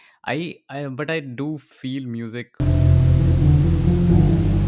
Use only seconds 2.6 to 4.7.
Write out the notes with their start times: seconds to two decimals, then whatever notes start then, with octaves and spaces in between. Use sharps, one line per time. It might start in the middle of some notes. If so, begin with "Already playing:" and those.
Already playing: F1 E2 C3 D4
3.19 E3
3.42 D3
3.64 E3
3.87 F3
4.09 G1 G2 D3 E3
4.31 E3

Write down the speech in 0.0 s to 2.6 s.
I I but I do feel music.